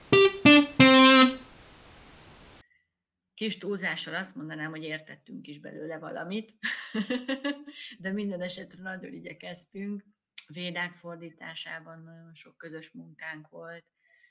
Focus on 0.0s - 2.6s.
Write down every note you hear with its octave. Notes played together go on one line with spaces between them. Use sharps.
G4
D4
C4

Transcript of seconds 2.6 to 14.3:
kis túlzással azt mondanám, hogy értettünk is belőle valamit, de minden esetre nagyon igyekeztünk. Védák fordításában nagyon sok közös munkánk volt,